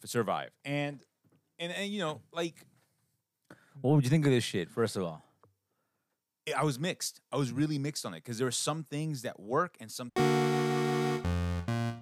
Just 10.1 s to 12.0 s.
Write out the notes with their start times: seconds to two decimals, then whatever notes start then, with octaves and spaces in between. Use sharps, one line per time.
10.16 D3 A#3 F#4
11.24 F2
11.68 A#2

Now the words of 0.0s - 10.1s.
survive, and and and you know, like What would you think of this shit? First of all, I was mixed. I was really mixed on it because there are some things that work and some